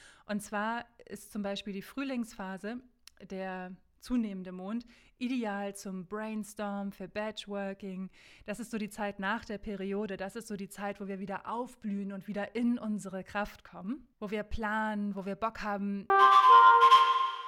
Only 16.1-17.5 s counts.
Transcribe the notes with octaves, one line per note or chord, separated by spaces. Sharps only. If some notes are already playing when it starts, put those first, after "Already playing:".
Already playing: G4
C6
D6
C6
A#4
C6
C6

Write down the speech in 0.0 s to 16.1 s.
Und zwar ist zum Beispiel die Frühlingsphase der zunehmende Mond, ideal zum Brainstorm, für Batchworking. Das ist so die Zeit nach der Periode, das ist so die Zeit, wo wir wieder aufblühen und wieder in unsere Kraft kommen, wo wir planen, wo wir Bock haben,